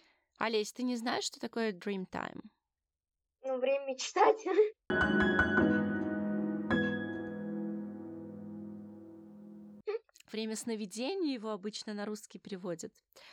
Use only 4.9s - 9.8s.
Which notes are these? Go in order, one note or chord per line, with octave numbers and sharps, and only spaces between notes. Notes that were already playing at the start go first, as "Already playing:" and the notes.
Already playing: F#2 D#3 G#3 F#6 G#6
F#6
G#6
F#6
G#2 E3 B3 D#4 F#6
G#2 E3 B3 G#6